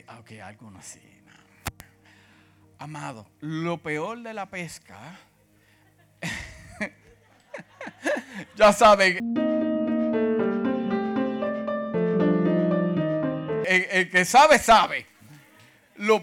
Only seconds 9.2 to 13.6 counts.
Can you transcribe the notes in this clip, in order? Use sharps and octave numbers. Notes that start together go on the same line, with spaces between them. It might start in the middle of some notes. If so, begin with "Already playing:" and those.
Already playing: A#3
C4 D#4
D#4
A3
A#3 D#4
A3
G3
C4
G3
A3 G4
C4
D5
D5
F3 A3
G3
F3 D4
F3 D#4
D5
D#3 D#4
C4
A3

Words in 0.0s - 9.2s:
ah, ok, algunos sí. no. Amado, lo peor de la pesca, ya saben,